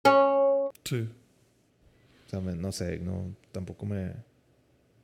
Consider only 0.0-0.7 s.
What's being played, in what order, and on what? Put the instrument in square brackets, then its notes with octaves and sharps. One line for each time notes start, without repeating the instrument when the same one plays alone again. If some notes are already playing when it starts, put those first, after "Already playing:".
[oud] C#4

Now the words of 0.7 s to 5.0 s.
Sí. O sea, me- no sé, no, tampoco me.